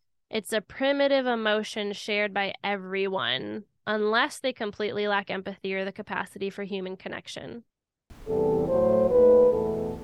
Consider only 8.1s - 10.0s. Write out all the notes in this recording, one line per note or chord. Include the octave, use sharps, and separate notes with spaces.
E2 C3 E3 G3 A4
A2 F#3 A3 C5
D#2 D#3 A3 B4
E2 B2 A3 A4